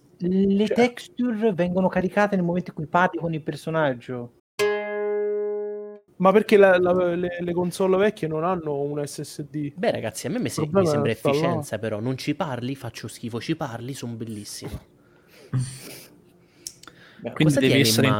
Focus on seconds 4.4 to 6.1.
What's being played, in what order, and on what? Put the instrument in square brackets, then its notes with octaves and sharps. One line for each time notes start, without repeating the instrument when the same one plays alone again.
[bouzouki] G#3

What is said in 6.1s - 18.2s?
Ma perché la- la- le, le console vecchie non hanno un SSD? Beh ragazzi, a me mi, se- mi sembra sta là. efficienza però, non ci parli, faccio schifo, ci parli, sono bellissimo. Quindi Cosa devi in essere mano?